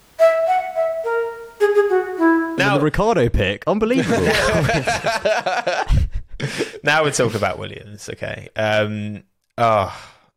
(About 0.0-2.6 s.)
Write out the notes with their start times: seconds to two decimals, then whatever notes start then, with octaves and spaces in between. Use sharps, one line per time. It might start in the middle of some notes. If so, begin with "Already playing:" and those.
0.20 E5
0.47 F#5
0.76 E5
1.04 A#4
1.60 G#4
1.75 G#4
1.90 F#4
2.18 E4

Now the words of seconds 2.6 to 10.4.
now, than the Ricciardo pick. Unbelievable. now we're talking about Williams. Okay. Um. Oh,